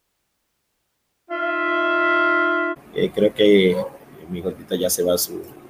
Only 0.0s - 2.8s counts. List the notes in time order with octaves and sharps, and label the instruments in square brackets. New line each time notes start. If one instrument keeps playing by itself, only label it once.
[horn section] D#4 F4 E5